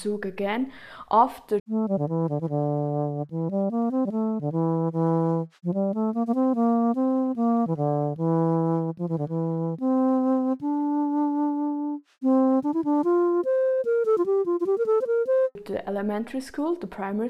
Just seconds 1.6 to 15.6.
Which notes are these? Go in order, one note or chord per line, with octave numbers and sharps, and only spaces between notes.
A3
G3
D3
E3
D3
E3
D3
E3
G3
A#3
C4
G3
A3
D3
E3
E3
F3
G3
A3
A#3
A#3
C4
A#3
C4
A#3
E3
D3
E3
F3
E3
D3
E3
C4
D4
C4
D4
E4
D4
F4
C5
A#4
A4
F4
G4
F4
F4
G4
A#4
A4
C5
A#4
C5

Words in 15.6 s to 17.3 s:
the elementary school, the primary